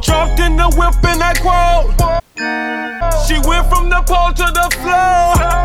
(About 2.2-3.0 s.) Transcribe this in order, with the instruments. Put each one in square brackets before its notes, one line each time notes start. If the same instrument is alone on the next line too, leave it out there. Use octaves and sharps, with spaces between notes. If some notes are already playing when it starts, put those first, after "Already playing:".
[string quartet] A#3 F#5 [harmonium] D#4 [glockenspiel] G6 A6 D#7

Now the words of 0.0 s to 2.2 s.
Jumped in the whip in that quote.